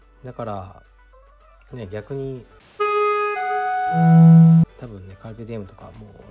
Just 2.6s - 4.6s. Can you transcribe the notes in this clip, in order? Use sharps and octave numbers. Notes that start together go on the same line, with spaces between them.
G#4
F#5
E3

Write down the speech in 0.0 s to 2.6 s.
だからね逆に